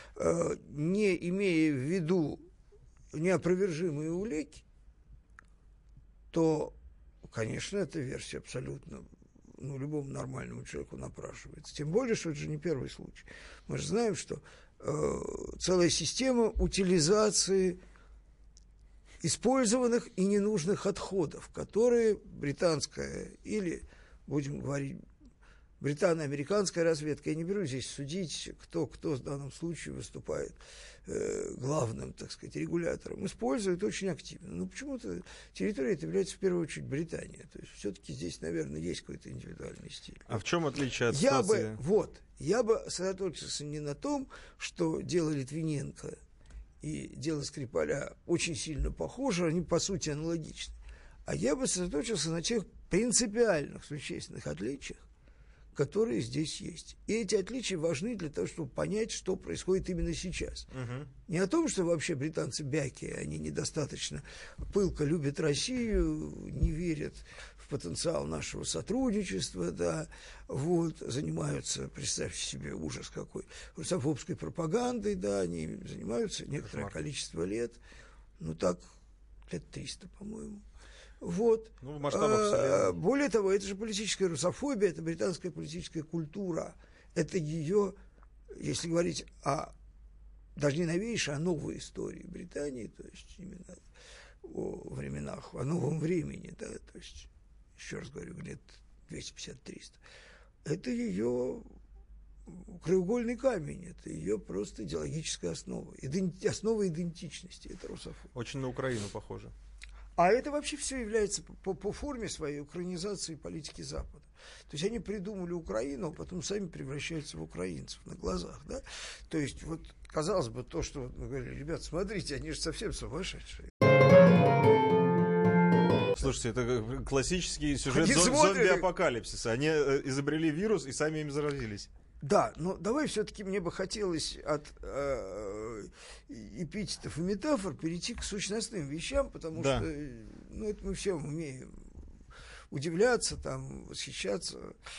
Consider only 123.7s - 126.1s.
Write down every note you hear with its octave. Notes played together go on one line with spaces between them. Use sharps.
C#3 C5
C5
F3 C#5
B4
C#3
A#4
C3 A4
F3
F3
F3
C3 A#4
B4
C3